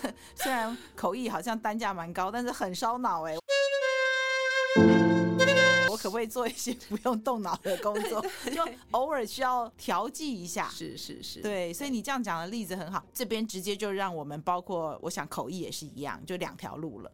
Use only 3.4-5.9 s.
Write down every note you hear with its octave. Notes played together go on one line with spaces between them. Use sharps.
C#5
C#5
C5
A2 F3 A3
C5
C#5
C5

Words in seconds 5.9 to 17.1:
我可不可以做一些不用动脑的工作？就偶尔需要调剂一下。是是是，对。所以你这样讲的例子很好，这边直接就让我们包括，我想口译也是一样，就两条路了。